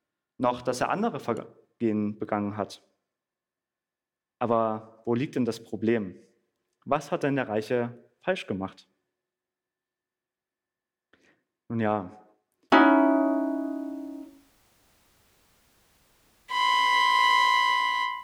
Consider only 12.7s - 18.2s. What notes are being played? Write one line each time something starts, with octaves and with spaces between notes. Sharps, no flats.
C#4 D#4 E4 F#4
B5 C6